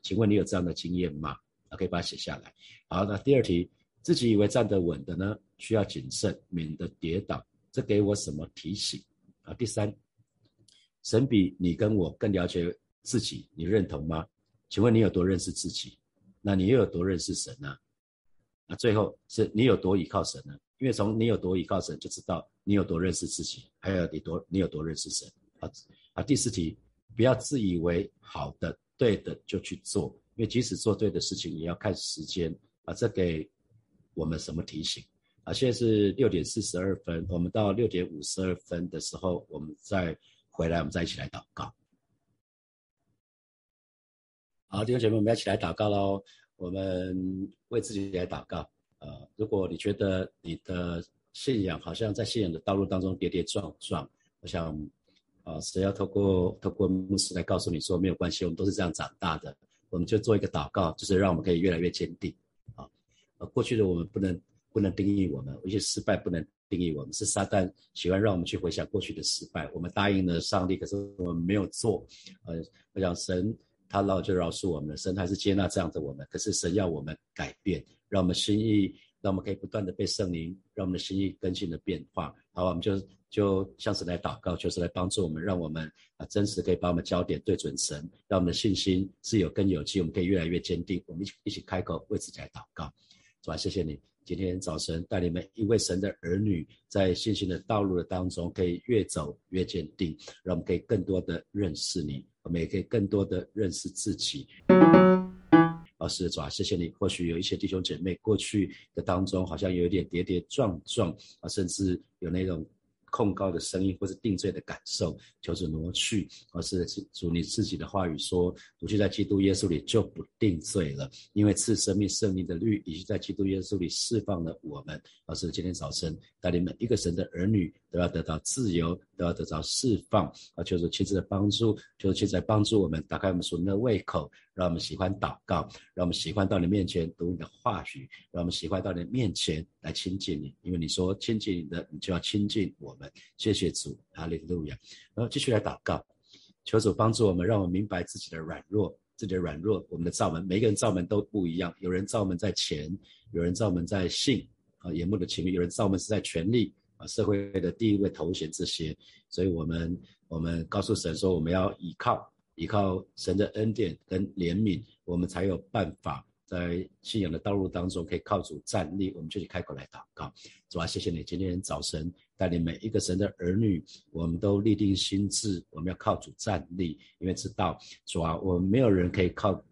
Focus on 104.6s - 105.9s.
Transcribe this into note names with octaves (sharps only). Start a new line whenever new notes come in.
F#3
E3
F#3
E3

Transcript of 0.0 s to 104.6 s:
请问你有这样的经验吗？啊，可以把它写下来。好，那第二题。自己以为站得稳的呢，需要谨慎，免得跌倒。这给我什么提醒啊？第三，神比你跟我更了解自己，你认同吗？请问你有多认识自己？那你又有多认识神呢？那最后是你有多依靠神呢？因为从你有多依靠神，就知道你有多认识自己，还有你多你有多认识神啊啊！第四题，不要自以为好的、对的就去做，因为即使做对的事情，也要看时间啊。这给。我们什么提醒啊？现在是六点四十二分，我们到六点五十二分的时候，我们再回来，我们再一起来祷告。好，弟兄姐妹，我们要一起来祷告喽。我们为自己来祷告。呃，如果你觉得你的信仰好像在信仰的道路当中跌跌撞撞，我想，啊，谁要透过透过牧师来告诉你说没有关系，我们都是这样长大的。我们就做一个祷告，就是让我们可以越来越坚定。啊，呃过去的我们不能不能定义我们，一些失败不能定义我们，是撒旦喜欢让我们去回想过去的失败。我们答应了上帝，可是我们没有做。呃，我想神他老就饶恕我们了，神还是接纳这样的我们。可是神要我们改变，让我们心意，让我们可以不断的被圣灵，让我们的心意更新的变化。好，我们就就像是来祷告，就是来帮助我们，让我们啊真实可以把我们焦点对准神，让我们的信心是有根有基，我们可以越来越坚定。我们一起一起开口为自己来祷告。主啊，谢谢你今天早晨带领每一位神的儿女，在信心的道路的当中，可以越走越坚定，让我们可以更多的认识你，我们也可以更多的认识自己。